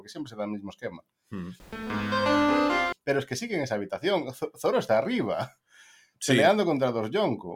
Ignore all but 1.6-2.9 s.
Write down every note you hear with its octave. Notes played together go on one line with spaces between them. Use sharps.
A3
G#2 B3
C5
D4
C4 G#4 B4
C4 F4 G4